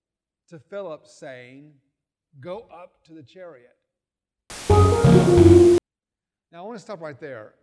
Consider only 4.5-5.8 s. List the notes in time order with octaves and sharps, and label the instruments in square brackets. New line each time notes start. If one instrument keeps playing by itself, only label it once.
[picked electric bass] F#2 [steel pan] G#4
[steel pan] A#4
[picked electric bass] C#3 F3 A#3
[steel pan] F#4
F4
[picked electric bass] F#2 [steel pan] E4
[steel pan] F4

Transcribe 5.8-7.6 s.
Now, I want to stop right there.